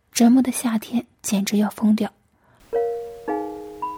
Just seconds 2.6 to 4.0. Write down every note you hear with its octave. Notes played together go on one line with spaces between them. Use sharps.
A#4 C#5 F5
D#4 G#4 B4 F5 G#5
B5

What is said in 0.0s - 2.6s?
折磨的夏天简直要疯掉，